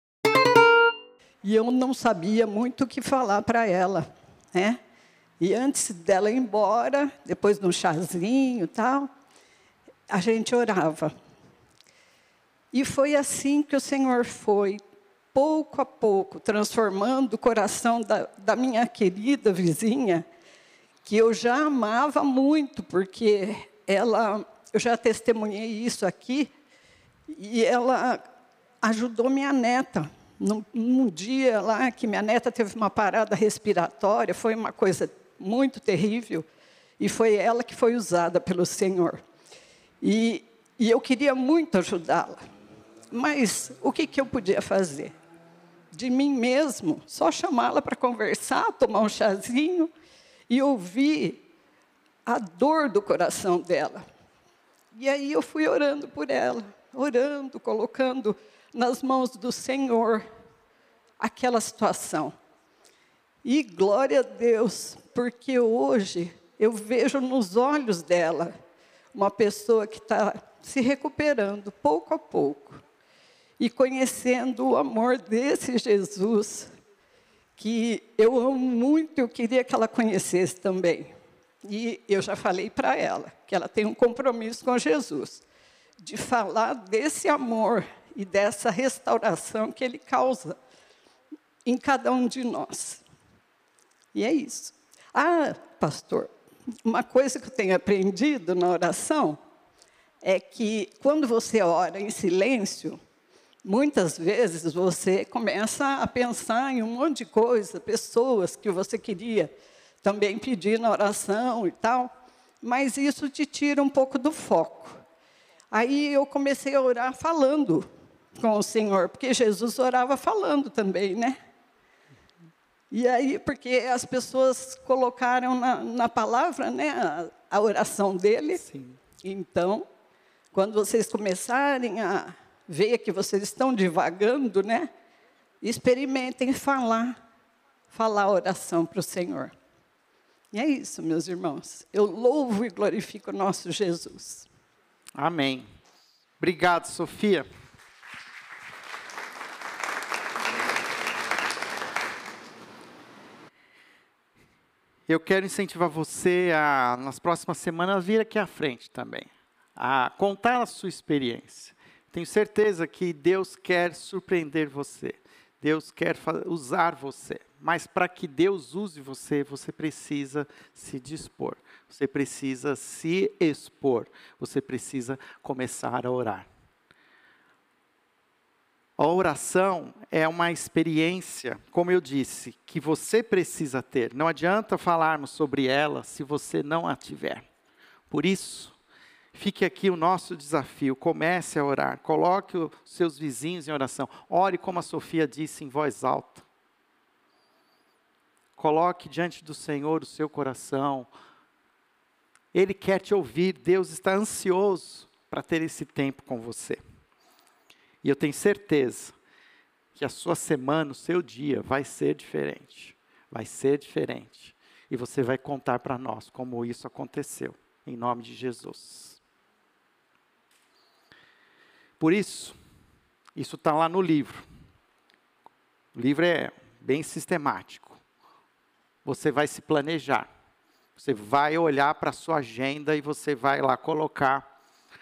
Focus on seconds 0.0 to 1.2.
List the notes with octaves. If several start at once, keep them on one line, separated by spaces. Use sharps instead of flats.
A4
C5
B4
A#4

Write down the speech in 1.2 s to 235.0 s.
e eu não sabia muito o que falar para ela. Né? E antes dela ir embora, depois de um chazinho tal, a gente orava. E foi assim que o Senhor foi pouco a pouco, transformando o coração da, da minha querida vizinha, que eu já amava muito, porque ela, eu já testemunhei isso aqui, e ela ajudou minha neta. Num, num, dia lá que minha neta teve uma parada respiratória, foi uma coisa muito terrível, e foi ela que foi usada pelo Senhor. E, e eu queria muito ajudá-la, mas o que, que eu podia fazer? De mim mesmo, só chamá-la para conversar, tomar um chazinho e ouvir a dor do coração dela. E aí eu fui orando por ela, orando, colocando nas mãos do Senhor aquela situação. E glória a Deus, porque hoje eu vejo nos olhos dela uma pessoa que está se recuperando pouco a pouco e conhecendo o amor desse Jesus, que eu amo muito, eu queria que ela conhecesse também. E eu já falei para ela que ela tem um compromisso com Jesus, de falar desse amor e dessa restauração que ele causa em cada um de nós. E é isso. Ah, pastor, uma coisa que eu tenho aprendido na oração é que quando você ora em silêncio, muitas vezes você começa a pensar em um monte de coisa, pessoas que você queria também pedir na oração e tal, mas isso te tira um pouco do foco. Aí eu comecei a orar falando com o Senhor, porque Jesus orava falando também, né? E aí, porque as pessoas colocaram na, na palavra, né, a, a oração dele. Sim. Então, quando vocês começarem a ver que vocês estão divagando, né, experimentem falar, falar a oração para o Senhor. E é isso, meus irmãos. Eu louvo e glorifico o nosso Jesus. Amém. Obrigado, Sofia. Eu quero incentivar você a, nas próximas semanas, vir aqui à frente também, a contar a sua experiência. Tenho certeza que Deus quer surpreender você. Deus quer usar você. Mas para que Deus use você, você precisa se dispor. Você precisa se expor. Você precisa começar a orar. A oração é uma experiência, como eu disse, que você precisa ter. Não adianta falarmos sobre ela se você não a tiver. Por isso, fique aqui o nosso desafio. Comece a orar. Coloque os seus vizinhos em oração. Ore, como a Sofia disse, em voz alta. Coloque diante do Senhor o seu coração. Ele quer te ouvir. Deus está ansioso para ter esse tempo com você. E eu tenho certeza que a sua semana, o seu dia vai ser diferente. Vai ser diferente. E você vai contar para nós como isso aconteceu, em nome de Jesus. Por isso, isso está lá no livro. O livro é bem sistemático. Você vai se planejar. Você vai olhar para a sua agenda e você vai lá colocar